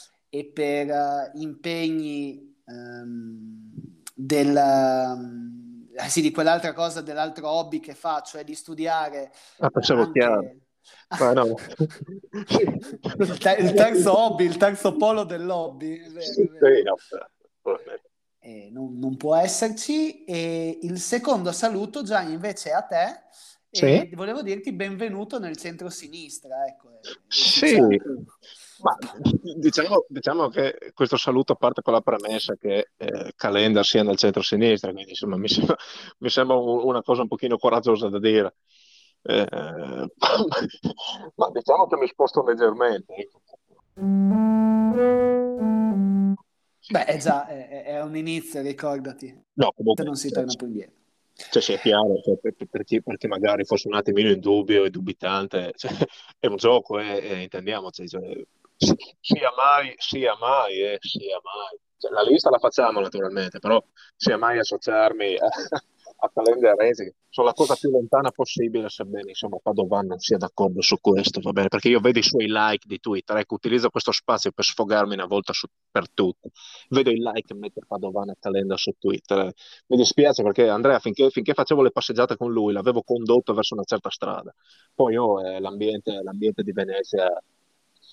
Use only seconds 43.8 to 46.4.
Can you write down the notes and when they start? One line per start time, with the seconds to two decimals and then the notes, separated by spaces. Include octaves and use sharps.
43.98 G3
44.30 A3
44.95 B3
45.59 A3
45.91 G3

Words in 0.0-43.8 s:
e per eh, impegni ehm, del, eh, sì, di quell'altra cosa, dell'altro hobby che fa, cioè di studiare Ah, pensavo anche... chiaro. Ma no. il, ter- il terzo hobby, il terzo polo dell'hobby, è è. Eh, non, non può esserci. E il secondo saluto, già invece a te, e Sì. volevo dirti benvenuto nel centro-sinistra. Ecco, è Sì, ma diciamo, diciamo che questo saluto parte con la premessa che eh, Calenda sia nel centro-sinistra, quindi insomma mi sembra, mi sembra un- una cosa un pochino coraggiosa da dire. Eh, ma diciamo che mi sposto leggermente.